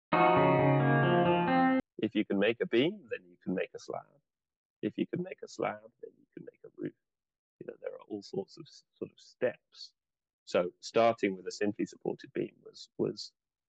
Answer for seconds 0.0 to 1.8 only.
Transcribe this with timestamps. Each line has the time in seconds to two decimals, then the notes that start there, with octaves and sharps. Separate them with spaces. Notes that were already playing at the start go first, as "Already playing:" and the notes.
0.13 F3 D#4 F#4
0.36 C#3
0.59 C#3
0.80 A#3
1.03 F3
1.25 F3
1.48 C4